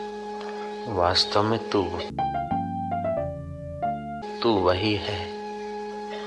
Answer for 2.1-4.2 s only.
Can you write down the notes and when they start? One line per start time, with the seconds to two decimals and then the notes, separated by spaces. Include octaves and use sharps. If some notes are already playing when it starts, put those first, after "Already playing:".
Already playing: C#2 C#3 E3 A3
2.19 G5
2.34 F5
2.51 G2 F3 A#3 C#4 G5
2.91 F5
3.04 E5
3.17 F1 E2 C#3 D5
3.82 D2 D3 A3 F5